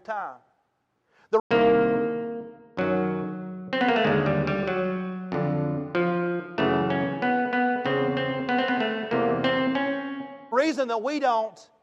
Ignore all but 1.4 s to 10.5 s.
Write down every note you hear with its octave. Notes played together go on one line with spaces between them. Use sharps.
C2 C3 D#3 A#3
F#2 D#3 F#3
C4
B3
A#3
A3
D#2 D3 G#3
G3
G3
F#3
F2 D3
F3
F#2 C#3 E3 A3
C#4
B3
B3
E2 C#3 E3 C4
C4
B3
C4
B3
A3
E2 C3 E3 A#3
C4
C#4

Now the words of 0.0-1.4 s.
time. The